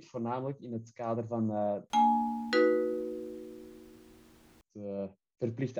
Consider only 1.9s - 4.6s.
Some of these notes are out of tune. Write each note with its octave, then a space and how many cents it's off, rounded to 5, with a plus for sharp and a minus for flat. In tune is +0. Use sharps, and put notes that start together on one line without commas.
A#3 -15 D4 +10 G#5 +15
D#4 +25 F#4 +0 B4 -10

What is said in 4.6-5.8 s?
de verplichte